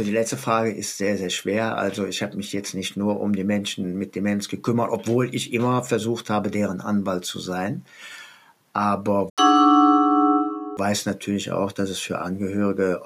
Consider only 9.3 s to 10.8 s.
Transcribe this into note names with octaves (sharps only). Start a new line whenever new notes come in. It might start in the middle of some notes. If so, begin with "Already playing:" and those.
D4 D#4 G#4 F#5 C#6 E6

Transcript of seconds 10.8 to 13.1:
weiß natürlich auch, dass es für Angehörige